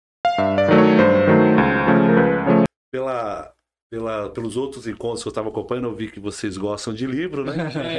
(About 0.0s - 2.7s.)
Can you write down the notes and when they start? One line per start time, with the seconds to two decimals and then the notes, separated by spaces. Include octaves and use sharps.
0.25 F5
0.38 G2 E5
0.58 D5
0.68 D#3 F#3 A3
0.78 C#5
0.99 G2 C5
1.27 D#3 F#3 A3
1.58 C#2
1.87 C#3 F3 A3 C#4
2.09 A#4
2.17 C#2 B4
2.46 C#3 F3 A3 C#5